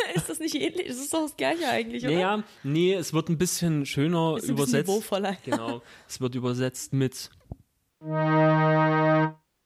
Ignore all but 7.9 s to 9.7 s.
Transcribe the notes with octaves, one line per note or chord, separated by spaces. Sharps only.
D#3 D#4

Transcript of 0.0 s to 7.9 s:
ist das nicht ähnlich? Das ist doch das Gleiche eigentlich, oder? Naja, nee, es wird ein bisschen schöner Ist ein bisschen übersetzt. Genau, es wird übersetzt mit